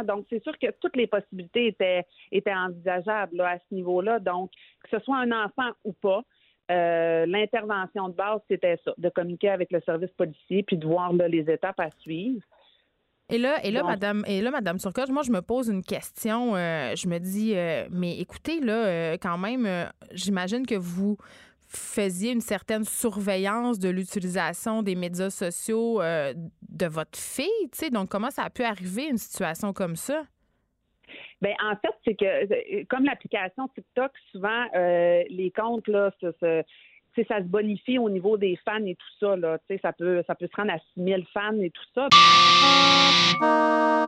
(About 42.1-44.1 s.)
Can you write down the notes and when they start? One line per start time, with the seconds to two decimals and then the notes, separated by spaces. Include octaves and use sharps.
42.12 F3 B3 D6
42.62 C#4
43.41 A#3 D#4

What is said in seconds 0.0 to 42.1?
Donc, c'est sûr que toutes les possibilités étaient, étaient envisageables à ce niveau-là. Donc, que ce soit un enfant ou pas, euh, l'intervention de base, c'était ça, de communiquer avec le service policier puis de voir les étapes à suivre. Et là, et là, madame, et là, madame Turcotte, moi, je me pose une question. Euh, je me dis, euh, mais écoutez, là, quand même, j'imagine que vous faisiez une certaine surveillance de l'utilisation des médias sociaux de votre fille, tu sais. Donc, comment ça a pu arriver une situation comme ça? Ben en fait, c'est que comme l'application TikTok, souvent euh, les comptes là, ça, ça, ça se bonifie au niveau des fans et tout ça là. Ça peut ça peut se rendre à 6000 fans et tout ça.